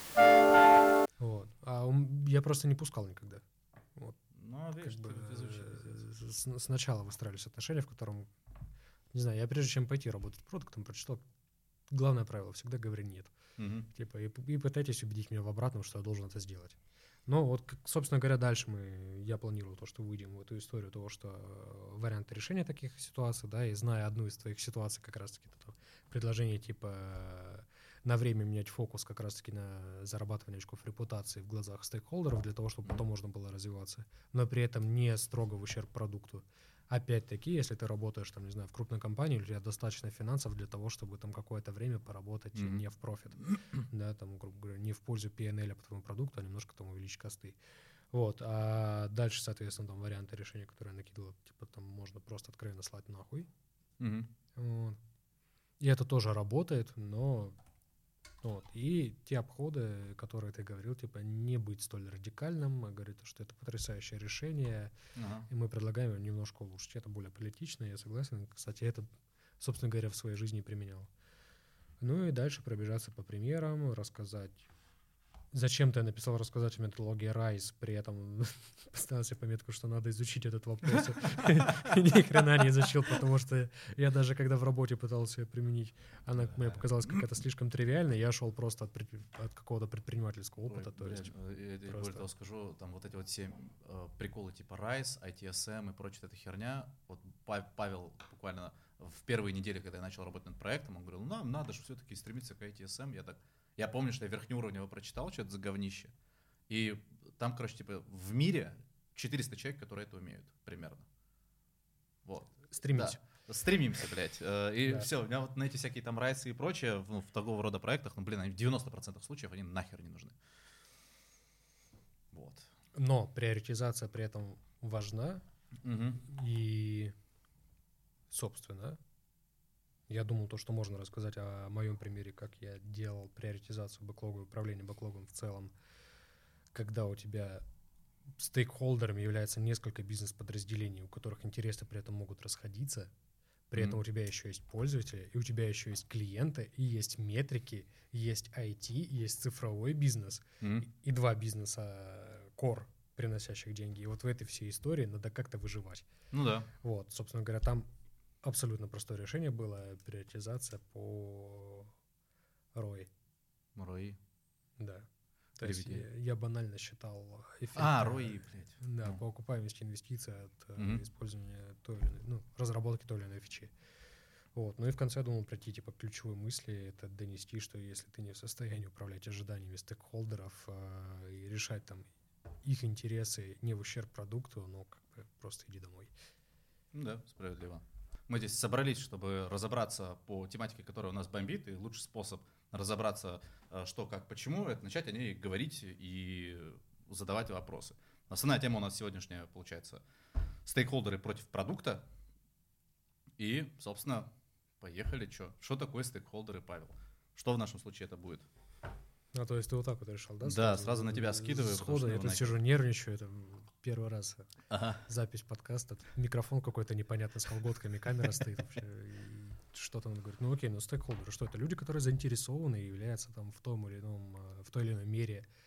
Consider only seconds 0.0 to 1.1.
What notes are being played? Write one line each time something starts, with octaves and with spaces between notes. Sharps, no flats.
A3 D4 G4 D5 F5
F5 A5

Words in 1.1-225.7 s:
Вот. А я просто не пускал никогда. Вот, Ну, видишь, как бы, ты пиздец. э, с- сначала выстраивались отношения, в котором, не знаю, я прежде чем пойти работать продуктом, прочитал главное правило, всегда говори нет. Мгм. Типа, и, и пытайтесь убедить меня в обратном, что я должен это сделать. Но вот, собственно говоря, дальше мы, я планировал то, что выйдем в эту историю того, что э, варианты решения таких ситуаций, да, и зная одну из твоих ситуаций, как раз-таки это предложение типа э, на время менять фокус как раз-таки на зарабатывание очков репутации в глазах стейкхолдеров для того, чтобы потом можно было развиваться, но при этом не строго в ущерб продукту. Опять-таки, если ты работаешь, там, не знаю, в крупной компании, у тебя достаточно финансов для того, чтобы там какое-то время поработать Мгм. не в профит, да, там, грубо говоря, не в пользу PNL по твоему продукту, а немножко там увеличить косты. Вот, а дальше, соответственно, там варианты решения, которые я накидывал, типа там можно просто откровенно слать нахуй. Мгм. Вот. И это тоже работает, но вот. И те обходы, которые ты говорил, типа не быть столь радикальным, а говорит, что это потрясающее решение, Ага. и мы предлагаем его немножко улучшить. Это более политично, я согласен. Кстати, это, собственно говоря, в своей жизни применял. Ну и дальше пробежаться по примерам, рассказать. Зачем-то я написал рассказать о методологии RISE, при этом поставил себе пометку, что надо изучить этот вопрос. Ни хрена не изучил, потому что я даже когда в работе пытался ее применить, она мне показалась какая-то слишком тривиальной, я шел просто от, какого-то предпринимательского опыта. То есть, э, я- более того скажу, там вот эти вот все э, приколы типа RISE, ITSM и прочая эта херня. Вот Па- Павел буквально в первые недели, когда я начал работать над проектом, он говорил, ну, нам надо же все-таки стремиться к ITSM. Я так, я помню, что я верхнеуровнево прочитал что-то за говнище. И там, короче, типа в мире 400 человек, которые это умеют примерно. Вот. стремись. Да. Стремимся, блядь. Э, И Да. все, у меня вот на эти всякие там райсы и прочее, в, ну, в такого рода проектах, ну, блин, они в 90% случаев они нахер не нужны. Вот. Но приоритизация при этом важна, Мгм. И, собственно, я думал, то, что можно рассказать о моем примере, как я делал приоритизацию бэклога и управление бэклогом в целом, когда у тебя стейкхолдерами является несколько бизнес-подразделений, у которых интересы при этом могут расходиться, при этом Мгм. у тебя еще есть пользователи, и у тебя еще есть клиенты, и есть метрики, и есть IT, и есть цифровой бизнес, Мгм. и два бизнеса core, приносящих деньги. И вот в этой всей истории надо как-то выживать. Ну да. Вот, собственно говоря, там абсолютно простое решение было приоритизация по ROI. ROI. Да. То есть Переведи. я, я банально считал эффект. А, э, ROI, блядь. Да, Ну. по окупаемости инвестиций от э, Мгм. использования той или иной, ну, разработки той или иной фичи. Вот. Ну и в конце я думал пройти типа ключевой мысли, это донести, что если ты не в состоянии управлять ожиданиями стейкхолдеров э, и решать там их интересы не в ущерб продукту, ну как бы просто иди домой. Да, справедливо. Мы здесь собрались, чтобы разобраться по тематике, которая у нас бомбит, и лучший способ разобраться, э, что, как, почему, это начать о ней говорить и задавать вопросы. Основная тема у нас сегодняшняя, получается, стейкхолдеры против продукта. И, собственно, поехали. Что Что такое стейкхолдеры, Павел? Что в нашем случае это будет? А то есть ты вот так вот решил, да? Да, сразу на тебя скидываю, Сходу я его тут нахер. сижу, нервничаю, это первый раз Ага. запись подкаста, микрофон какой-то непонятно с колготками, камера стоит вообще, что-то он говорит, ну окей, ну стейкхолдеры, что это? Люди, которые заинтересованы и являются там в том или ином, э, в той или иной мере